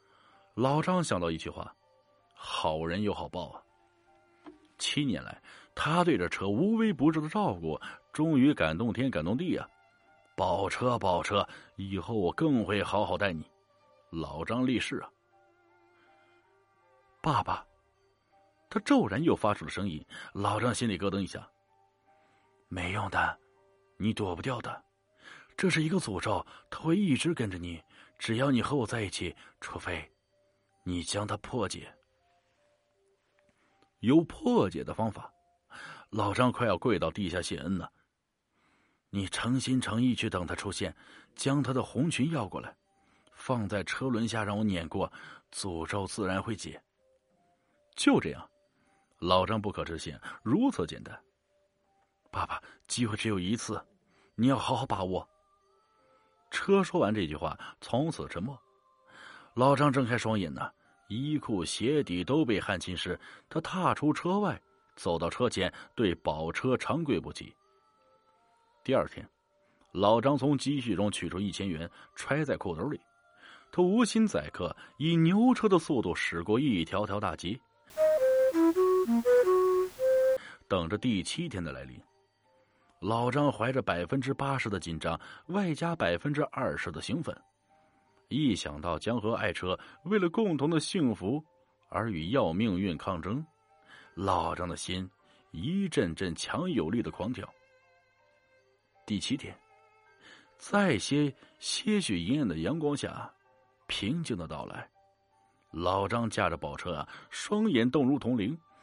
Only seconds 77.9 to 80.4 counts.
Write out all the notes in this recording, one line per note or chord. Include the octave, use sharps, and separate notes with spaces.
D#5
C5
E4
F#4
A#3
B4
F#4
C5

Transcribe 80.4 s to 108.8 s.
等着第七天的来临。老张怀着百分之八十的紧张，外加百分之二十的兴奋。一想到将和爱车为了共同的幸福而与要命运抗争，老张的心一阵阵强有力的狂跳。第七天，在些些许阴暗的阳光下，平静的到来。老张驾着宝车啊，双眼动如铜铃，